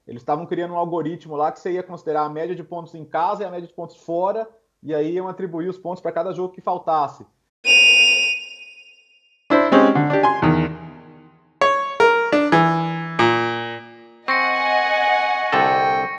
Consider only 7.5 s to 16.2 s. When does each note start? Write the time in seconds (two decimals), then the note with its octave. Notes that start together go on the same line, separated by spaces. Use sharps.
7.65 D#7 F7
9.50 D4 E4 C5
9.72 G#3 C4 C#4 D#4 G4
9.95 D3
10.10 D4 G4
10.23 G#5 C6
10.42 E2 D#3
11.61 C#5
12.00 A#4
12.32 D4
12.52 E3
13.19 A#2
14.28 C4 D#5 F#5 G#5 C#6 A#6 C#7
15.53 C2 D3 A4 G5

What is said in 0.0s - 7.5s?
Eles estavam criando um algoritmo lá que você ia considerar a média de pontos em casa e a média de pontos fora, e aí iam atribuir os pontos para cada jogo que faltasse.